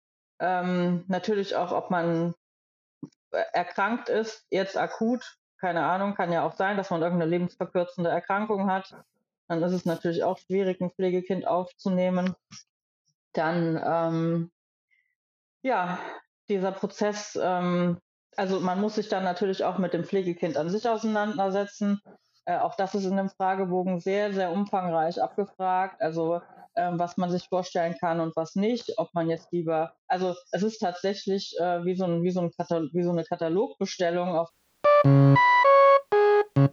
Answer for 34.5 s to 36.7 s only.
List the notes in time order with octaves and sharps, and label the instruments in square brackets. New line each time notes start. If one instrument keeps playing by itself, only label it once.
[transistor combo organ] D5
C#3
B5
C#5
G#4
C#3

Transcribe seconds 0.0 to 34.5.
Ähm, natürlich auch, ob man erkrankt ist, jetzt akut keine Ahnung, kann ja auch sein, dass man irgendeine lebensverkürzende Erkrankung hat. Dann ist es natürlich auch schwierig, ein Pflegekind aufzunehmen. Dann, ähm, ja, dieser Prozess, ähm, also man muss sich dann natürlich auch mit dem Pflegekind an sich auseinandersetzen. Äh, auch das ist in dem Fragebogen sehr, sehr umfangreich abgefragt. Also ähm, was man sich vorstellen kann und was nicht, ob man jetzt lieber, also es ist tatsächlich äh, wie, so ein, wie, so ein Katalog, wie so eine Katalogbestellung auf